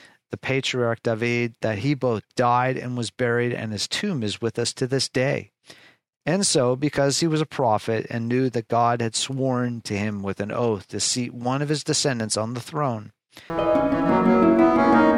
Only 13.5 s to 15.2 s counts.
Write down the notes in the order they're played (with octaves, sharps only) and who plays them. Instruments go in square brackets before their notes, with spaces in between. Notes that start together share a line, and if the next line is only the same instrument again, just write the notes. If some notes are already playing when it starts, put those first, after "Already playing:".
Already playing: [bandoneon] E3
[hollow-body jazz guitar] D#5
C#4
[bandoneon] E3 [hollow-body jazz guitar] C#4
[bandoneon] E3
[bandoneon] F#3 [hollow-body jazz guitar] A#3
[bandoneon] F#3 [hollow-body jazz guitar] A#3
[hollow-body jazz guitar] E4
[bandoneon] B3 [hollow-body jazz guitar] E4
[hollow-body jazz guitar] A#3 [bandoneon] C#4
[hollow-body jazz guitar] A#3 [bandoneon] D#4